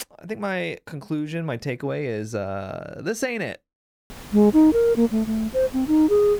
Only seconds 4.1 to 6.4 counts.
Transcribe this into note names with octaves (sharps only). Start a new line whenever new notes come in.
G#3
D#4
A#4
A#3
A3
A3
C5
C4
D#4
G#4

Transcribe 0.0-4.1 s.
i think my conclusion my takeaway is uh this ain't it.